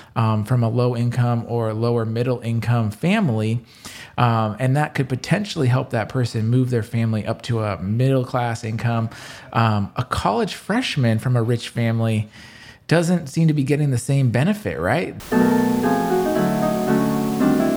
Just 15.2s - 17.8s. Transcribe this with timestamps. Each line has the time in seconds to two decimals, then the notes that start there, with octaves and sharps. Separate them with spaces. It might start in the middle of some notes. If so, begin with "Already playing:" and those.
15.32 B2 F#3 A3 A4
15.40 A#4
15.51 A4
15.83 F3 A3 C4 G#4
16.10 F#4
16.25 D#4
16.35 D3 F#3 A3 E4
16.62 D#4
16.87 D3 F#3 A3 C#4 F#4
17.40 D#3 G3 C4 D4
17.60 E4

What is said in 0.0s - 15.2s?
um, from a low income or lower middle income family, um, and that could potentially help that person move their family up to a middle class income, um, a college freshman from a rich family doesn't seem to be getting the same benefit, right?